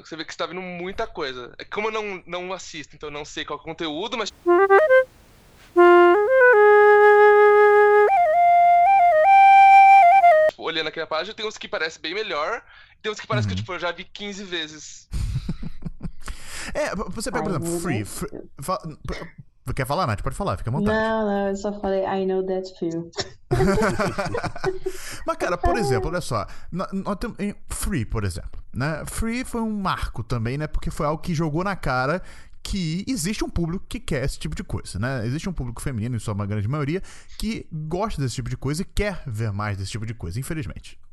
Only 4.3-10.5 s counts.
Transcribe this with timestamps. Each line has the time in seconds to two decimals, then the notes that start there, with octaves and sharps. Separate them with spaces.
4.46 F4
4.59 G4
4.69 G4
4.79 D#5
4.88 C5
5.76 F4
6.15 G#4
6.28 C5
6.41 B4
6.53 G#4
8.08 G5
8.17 F5
8.26 D#5
8.34 F5
8.86 G5
8.99 F5
9.12 D#5
9.25 G5
10.03 F5
10.12 G5
10.22 F5
10.31 D#5